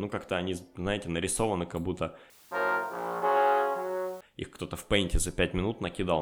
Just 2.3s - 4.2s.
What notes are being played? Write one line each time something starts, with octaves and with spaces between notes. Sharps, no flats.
F#2 A2 F3 F#3 A#4
A#1
F#3 C#4 F4 G#4
F#3